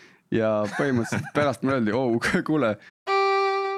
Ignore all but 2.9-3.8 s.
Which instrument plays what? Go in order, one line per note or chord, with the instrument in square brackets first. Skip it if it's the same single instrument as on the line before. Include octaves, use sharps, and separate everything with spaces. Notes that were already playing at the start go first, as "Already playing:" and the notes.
[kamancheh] G4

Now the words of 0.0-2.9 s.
ja põhimõtteliselt pärast mulle öeldi, oh kuule,